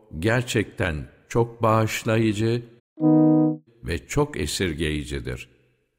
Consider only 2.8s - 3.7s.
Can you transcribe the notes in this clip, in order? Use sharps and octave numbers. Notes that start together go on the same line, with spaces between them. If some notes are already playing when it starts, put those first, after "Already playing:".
D#3 B3 D#4